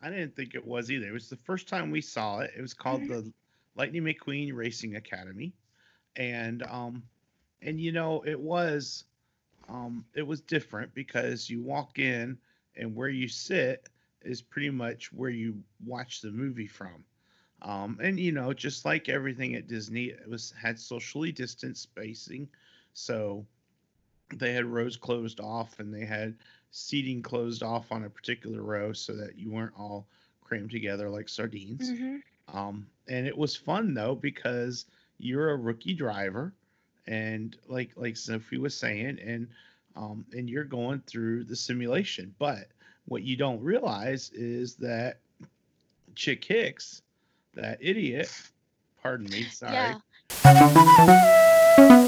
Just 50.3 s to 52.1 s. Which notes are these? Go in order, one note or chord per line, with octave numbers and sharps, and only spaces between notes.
C#3 F#5
F#5
D3
E3 B5
B5
E3 A5
F#3 F#5
E5
C#4
B3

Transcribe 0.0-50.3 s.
I didn't think it was either. It was the first time we saw it. It was called the Lightning McQueen Racing Academy, and um, and you know it was, um, it was different because you walk in and where you sit is pretty much where you watch the movie from. Um, and you know, just like everything at Disney, it was had socially distanced spacing, so they had rows closed off and they had seating closed off on a particular row so that you weren't all crammed together like sardines. hmm Um, and it was fun though because you're a rookie driver, and like like Sophie was saying, and um, and you're going through the simulation. But what you don't realize is that Chick Hicks, that idiot, pardon me, sorry, Yeah.